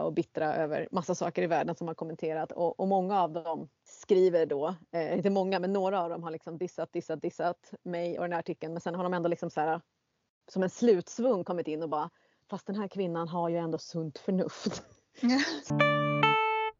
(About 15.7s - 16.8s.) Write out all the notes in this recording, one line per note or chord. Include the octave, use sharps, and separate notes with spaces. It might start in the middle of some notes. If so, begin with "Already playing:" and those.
Already playing: D3 A3
D5
A4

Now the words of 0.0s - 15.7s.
och bittra över massa saker i världen som har kommenterat och, och många av dem skriver då, eh, inte många men några av dem har liksom dissat, dissat, dissat mig och den här artikeln men sen har de ändå liksom så här, som en slutsvung kommit in och bara fast den här kvinnan har ju ändå sunt förnuft.